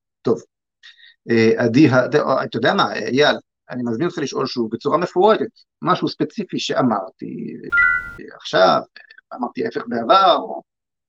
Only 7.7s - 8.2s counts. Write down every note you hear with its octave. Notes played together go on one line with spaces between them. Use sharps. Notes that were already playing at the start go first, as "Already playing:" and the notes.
F6 F#6 B6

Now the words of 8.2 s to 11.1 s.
עכשיו, אמרתי ההפך בעבר, או